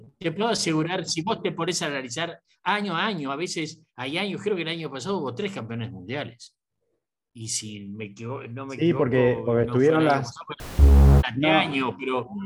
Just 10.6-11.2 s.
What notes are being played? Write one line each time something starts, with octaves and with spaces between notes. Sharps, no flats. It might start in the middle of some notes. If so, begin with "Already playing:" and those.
C#2